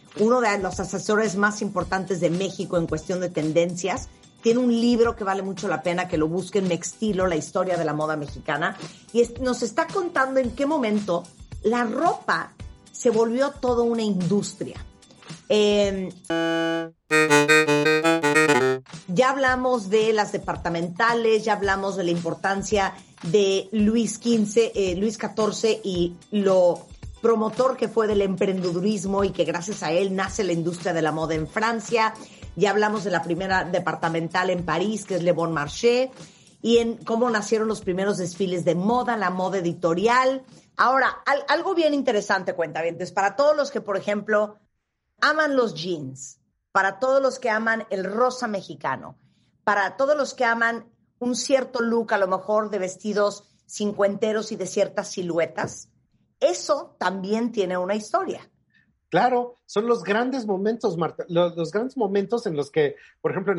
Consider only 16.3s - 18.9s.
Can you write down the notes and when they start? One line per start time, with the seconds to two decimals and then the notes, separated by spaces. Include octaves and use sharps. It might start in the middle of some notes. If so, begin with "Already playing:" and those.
Already playing: E3
17.11 D#3
17.30 D3
17.48 D#3
17.67 D3
17.85 D#3
18.04 E3
18.23 D3
18.35 D#3
18.48 D3
18.54 B2
18.60 C3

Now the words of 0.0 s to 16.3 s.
uno de los asesores más importantes de México en cuestión de tendencias. Tiene un libro que vale mucho la pena que lo busquen, Mextilo, la historia de la moda mexicana, y nos está contando en qué momento la ropa se volvió toda una industria. Eh,